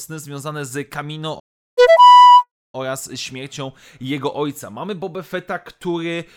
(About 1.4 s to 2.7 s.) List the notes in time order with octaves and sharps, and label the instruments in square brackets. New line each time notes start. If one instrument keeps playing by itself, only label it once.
[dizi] B4
E5
B5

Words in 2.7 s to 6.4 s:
oraz śmiercią jego ojca. Mamy Boba Fetta, który